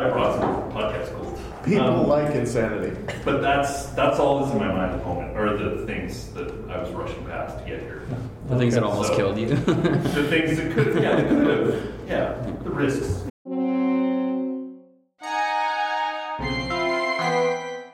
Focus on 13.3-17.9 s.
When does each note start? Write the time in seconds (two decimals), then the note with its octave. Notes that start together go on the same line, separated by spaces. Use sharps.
13.48 F#3 C4
15.23 D#4 F#5 G#5 A#5
16.39 B1 C#3 F3 C4 C6 C7
16.70 E4 F4 E5
17.19 E3 B3 G5 B6